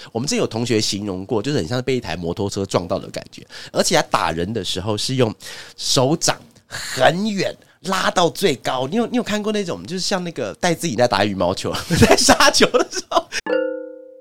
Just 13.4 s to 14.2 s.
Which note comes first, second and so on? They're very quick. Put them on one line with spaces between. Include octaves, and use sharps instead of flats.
D#4 B4 C5